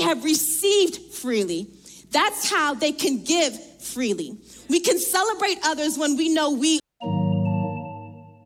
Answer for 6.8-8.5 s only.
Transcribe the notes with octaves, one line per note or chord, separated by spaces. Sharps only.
G#2 D#3 F#3 A#3 A#5
A5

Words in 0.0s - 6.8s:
have received freely. That's how they can give freely. We can celebrate others when we know we